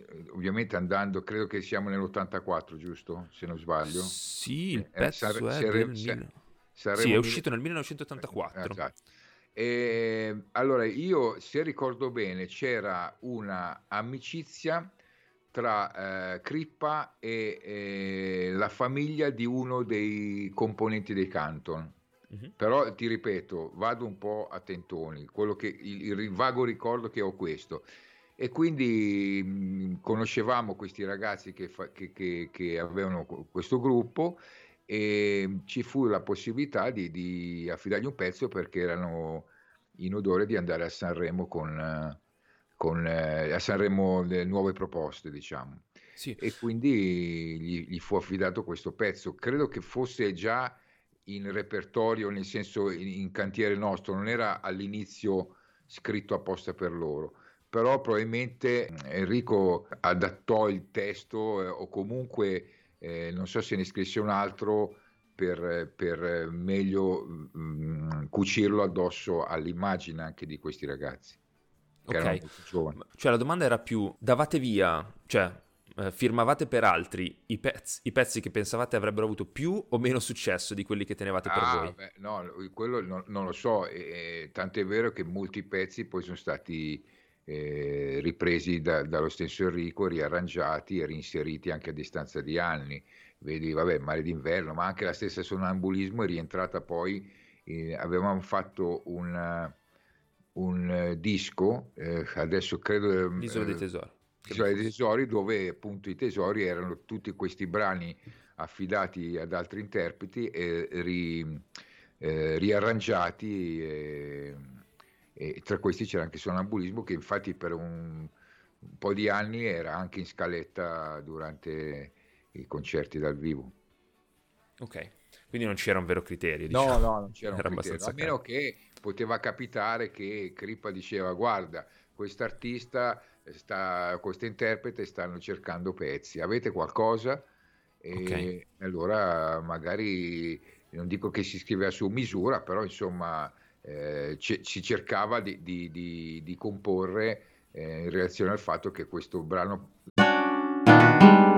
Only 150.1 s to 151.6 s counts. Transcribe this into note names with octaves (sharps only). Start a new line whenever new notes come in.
C#4 D4 F#4 D5
A#2 D#3 B3 D4
F#4 B4
G3 G#3 D4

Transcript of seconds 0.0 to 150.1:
ovviamente andando, credo che siamo nell'84, giusto? Se non sbaglio. Sì, il eh, pezzo sare- è, sare- sare- sare- sì, è uscito nel 1984. Esatto. E, allora, io se ricordo bene, c'era una amicizia tra eh, Crippa e eh, la famiglia di uno dei componenti dei Canton. Uh-huh. Però ti ripeto, vado un po' a tentoni, che, il, il, vago ricordo che ho questo. E quindi mh, conoscevamo questi ragazzi che, fa, che, che, che, avevano questo gruppo e ci fu la possibilità di, di, affidargli un pezzo perché erano in odore di andare a Sanremo con, con eh, a Sanremo le nuove proposte, diciamo. Sì. E quindi gli, gli fu affidato questo pezzo. Credo che fosse già in repertorio, nel senso in, in cantiere nostro, non era all'inizio scritto apposta per loro però probabilmente Enrico adattò il testo eh, o comunque eh, non so se ne scrisse un altro per, per meglio mh, mm, cucirlo addosso all'immagine anche di questi ragazzi. Che ok, cioè la domanda era più davate via, cioè eh, firmavate per altri i pezzi, i pezzi, che pensavate avrebbero avuto più o meno successo di quelli che tenevate per ah, voi? Beh, no, quello non, non lo so, e, tant'è vero che molti pezzi poi sono stati eh, ripresi da, dallo stesso Enrico, riarrangiati e reinseriti anche a distanza di anni. Vedi, vabbè, Mare d'inverno, ma anche la stessa Sonambulismo è rientrata poi, eh, avevamo fatto un, un disco, eh, adesso credo... L'isola dei tesori cioè i tesori dove appunto i tesori erano tutti questi brani affidati ad altri interpreti e ri, eh, riarrangiati e, e, tra questi c'era anche Sonambulismo che infatti per un, un, po' di anni era anche in scaletta durante i concerti dal vivo. Ok, quindi non c'era un vero criterio. Diciamo. No, no, non c'era era un criterio, a meno che poteva capitare che Crippa diceva guarda quest'artista sta, questo interprete stanno cercando pezzi, avete qualcosa? E okay. allora magari non dico che si scriveva su misura, però insomma eh, c- si cercava di, di, di, di comporre eh, in relazione al fatto che questo brano,